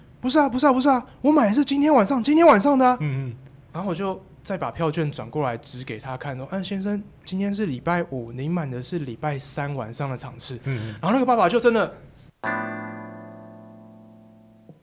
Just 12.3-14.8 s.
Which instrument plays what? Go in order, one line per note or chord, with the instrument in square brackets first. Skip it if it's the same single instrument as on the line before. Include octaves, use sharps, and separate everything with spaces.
[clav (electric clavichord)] A2 F3 B3 D4